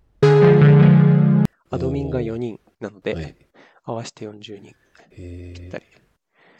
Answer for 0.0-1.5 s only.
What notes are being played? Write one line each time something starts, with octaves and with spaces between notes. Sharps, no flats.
D3 G#4
F3 G#3
D3
F3 G#3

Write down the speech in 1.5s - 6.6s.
アドミンが4人なので、はい。合わせて40人へ えいた。り。